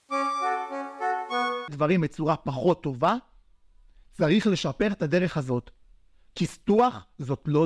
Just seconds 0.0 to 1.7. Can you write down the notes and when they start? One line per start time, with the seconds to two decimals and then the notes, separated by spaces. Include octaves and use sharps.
0.11 C#4 D6
0.42 F#4 A4
0.70 C#4
1.00 F#4 A4
1.30 B3 C#6